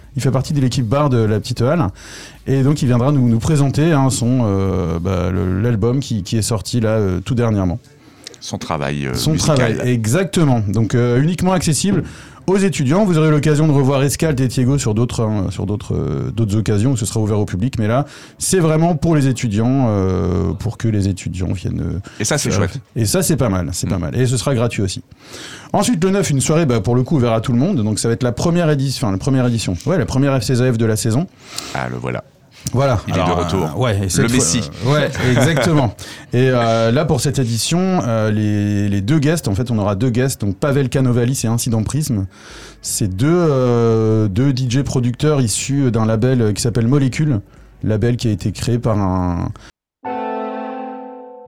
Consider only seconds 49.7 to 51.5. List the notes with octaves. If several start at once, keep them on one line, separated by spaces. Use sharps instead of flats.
A3 C4 B4 F#5 A5